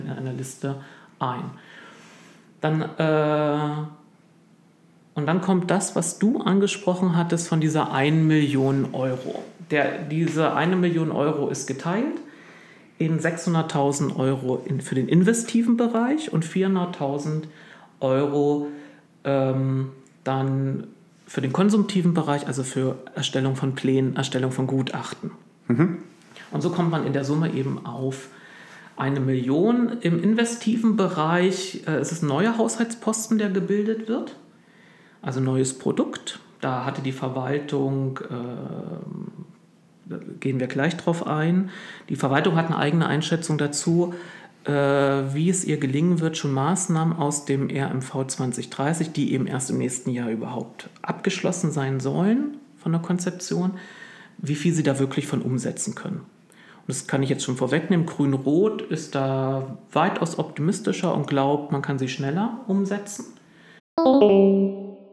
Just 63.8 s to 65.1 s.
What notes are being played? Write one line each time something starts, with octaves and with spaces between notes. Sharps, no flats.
E4
C4
C#4
G#3
G3